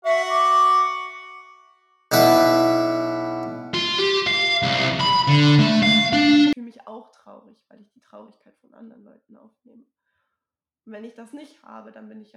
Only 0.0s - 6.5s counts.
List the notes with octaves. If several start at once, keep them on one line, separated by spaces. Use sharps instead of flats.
F#4 E5 F#5
D6
B1 B2 E4 B4
F4
G4
F5
C2
B5
D3
A3
F5
D4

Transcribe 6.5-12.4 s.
fühle mich auch traurig, weil ich die Traurigkeit von anderen Leuten aufnehme. Und wenn ich das nicht habe, dann bin ich